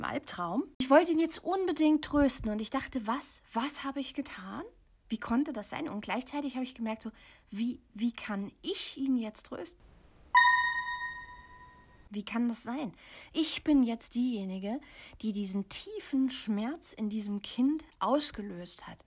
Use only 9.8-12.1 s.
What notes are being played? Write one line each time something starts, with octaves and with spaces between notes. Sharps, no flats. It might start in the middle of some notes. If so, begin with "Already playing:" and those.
B5 A#6